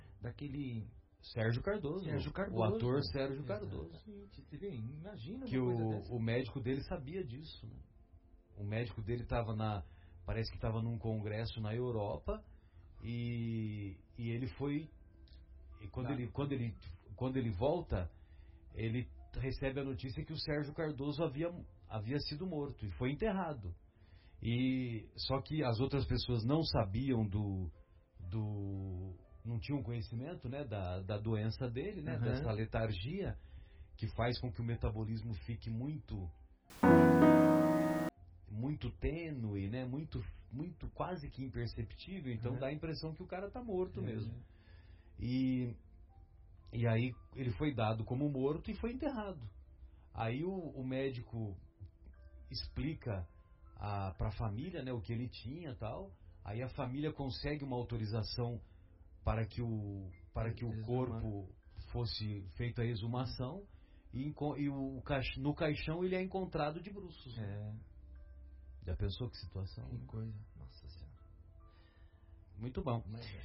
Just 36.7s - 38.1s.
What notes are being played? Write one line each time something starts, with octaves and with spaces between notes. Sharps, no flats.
F#2 E3 B3
D#4